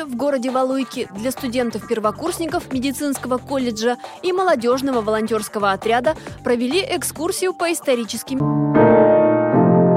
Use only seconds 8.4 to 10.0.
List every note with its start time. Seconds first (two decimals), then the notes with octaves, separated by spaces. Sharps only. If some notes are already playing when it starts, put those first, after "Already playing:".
Already playing: D3 A3 D#4
8.74 A#2 A3 D#4 A#4
9.53 C3 F3 A3 D#4